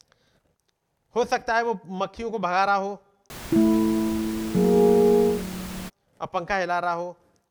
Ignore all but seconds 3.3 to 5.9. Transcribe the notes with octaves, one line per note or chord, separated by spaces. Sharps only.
A3 E4
F#3 A#3 G#4